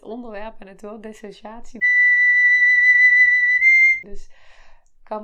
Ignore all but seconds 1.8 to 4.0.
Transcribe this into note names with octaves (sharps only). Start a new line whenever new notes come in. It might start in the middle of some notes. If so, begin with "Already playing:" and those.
B6
C7